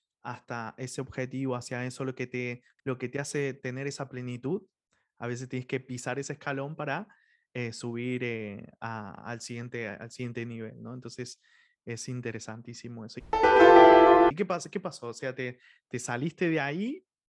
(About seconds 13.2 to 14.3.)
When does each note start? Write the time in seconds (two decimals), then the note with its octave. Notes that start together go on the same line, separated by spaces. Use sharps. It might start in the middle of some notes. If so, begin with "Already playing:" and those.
13.33 A4
13.43 G4 B4
13.56 G4
13.59 F4 A4
13.76 E4 G4
13.92 G4
14.06 F4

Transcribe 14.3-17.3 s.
¿Y qué, pasa, qué pasó? O sea, te, te saliste de ahí